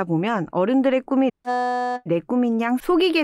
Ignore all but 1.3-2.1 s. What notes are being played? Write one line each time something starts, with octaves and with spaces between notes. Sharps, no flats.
B3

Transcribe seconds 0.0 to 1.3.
보면 어른들의 꿈이